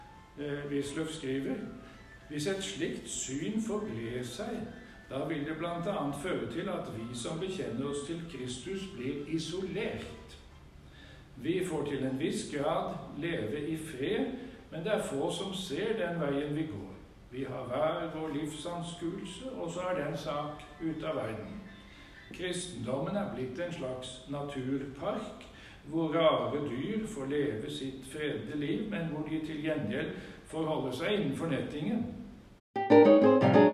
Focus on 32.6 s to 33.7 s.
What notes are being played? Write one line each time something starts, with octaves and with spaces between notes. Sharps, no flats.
G4
D4 G4 A#4
G#3 D#4 C#5
C4 G#4 C5
F2 C3 G3 F5
F#3 G#3 D4 G#4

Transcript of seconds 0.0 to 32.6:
Eh, Wisløff skriver hvis et slikt syn forblir seg, da vil det bl.a. føre til at vi som bekjenner oss til Kristus, blir isolert. Vi får til en viss grad leve i fred, men det er få som ser den veien vi går. Vi har hver vår livsanskuelse, og så er den sak ute av verden. Kristendommen er blitt en slags naturpark, hvor rare dyr får leve sitt fredelige liv, men hvor de til gjengjeld får holde seg innenfor nettingen.